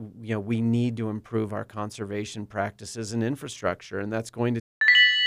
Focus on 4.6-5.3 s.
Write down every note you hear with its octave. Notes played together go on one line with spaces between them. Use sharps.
A6
B6
F#7